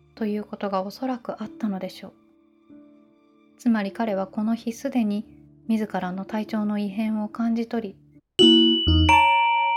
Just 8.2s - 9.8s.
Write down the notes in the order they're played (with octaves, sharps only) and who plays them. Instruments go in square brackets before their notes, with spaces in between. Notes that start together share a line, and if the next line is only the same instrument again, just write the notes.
[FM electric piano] A#3 E4 F#4 [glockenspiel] F#7
[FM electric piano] E2 D#4
[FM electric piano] C#5 A5 [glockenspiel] A#5 D7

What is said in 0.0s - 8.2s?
ということがおそらくあったのでしょう。つまり彼はこの日すでに自らの体調の異変を感じ取り、